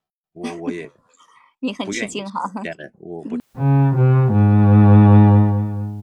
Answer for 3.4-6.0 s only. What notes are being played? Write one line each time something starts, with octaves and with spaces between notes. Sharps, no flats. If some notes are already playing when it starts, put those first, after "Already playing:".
C#3
C3
G#2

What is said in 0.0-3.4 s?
我我也你很吃惊哈，这样的，我不嗯。